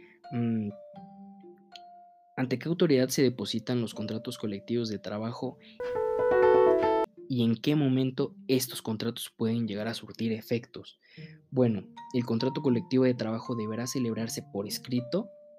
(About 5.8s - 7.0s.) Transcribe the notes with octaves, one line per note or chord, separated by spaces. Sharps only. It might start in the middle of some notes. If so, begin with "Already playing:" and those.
Already playing: B4
A4
B4
F#4
A4
F#4
E4
A4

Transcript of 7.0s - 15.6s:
y en qué momento estos contratos pueden llegar a surtir efectos? Bueno, el contrato colectivo de trabajo deberá celebrarse por escrito